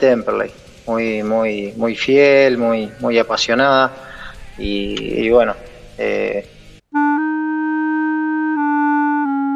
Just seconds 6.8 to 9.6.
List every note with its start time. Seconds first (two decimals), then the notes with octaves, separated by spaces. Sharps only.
6.94 D4
7.17 D#4
8.56 D4
9.25 C#4